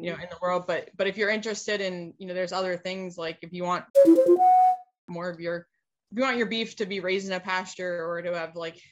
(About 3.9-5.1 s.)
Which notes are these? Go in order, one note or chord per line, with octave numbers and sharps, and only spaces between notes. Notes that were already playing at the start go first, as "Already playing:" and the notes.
C#5
E4
C5
F4
F#5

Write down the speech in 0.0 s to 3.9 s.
you know, in the world. But but if you're interested in, you know, there's other things like if you want